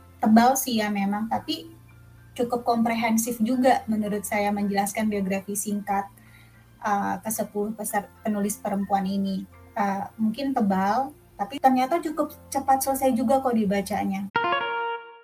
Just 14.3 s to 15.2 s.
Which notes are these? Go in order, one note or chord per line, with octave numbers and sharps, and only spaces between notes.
A#4
F4
C#5
A#4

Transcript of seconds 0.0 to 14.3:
tebal sih ya memang, tapi cukup komprehensif juga menurut saya menjelaskan biografi singkat uh, ke 10 penulis perempuan ini uh, mungkin tebal, tapi ternyata cukup cepat selesai juga kok dibacanya.